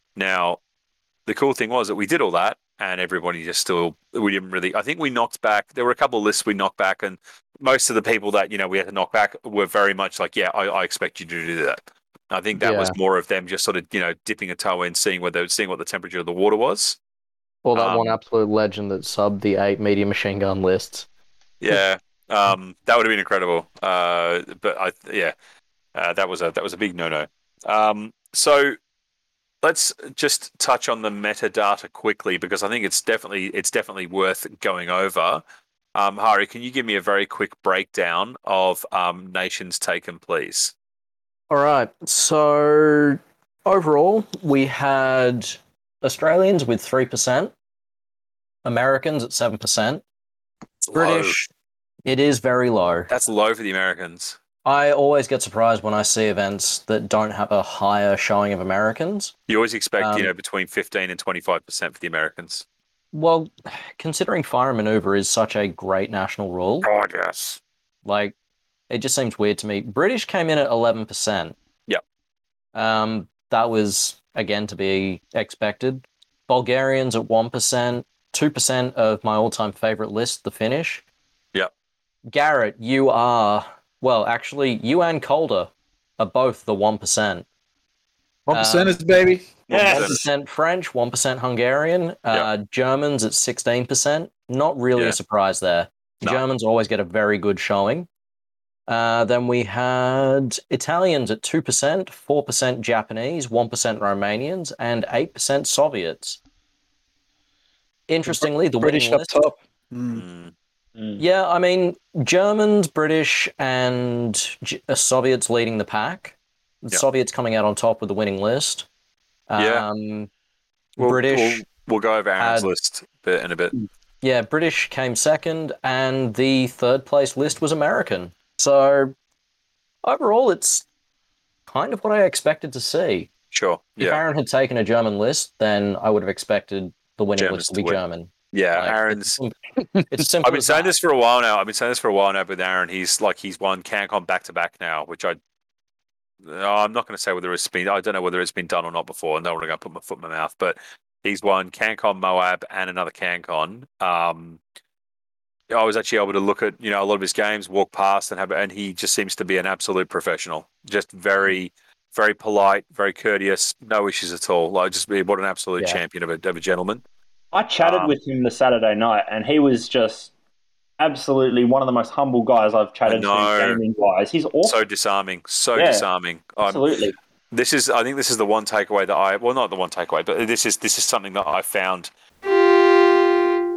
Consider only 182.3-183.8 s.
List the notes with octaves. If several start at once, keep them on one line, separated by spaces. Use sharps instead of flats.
F4 G4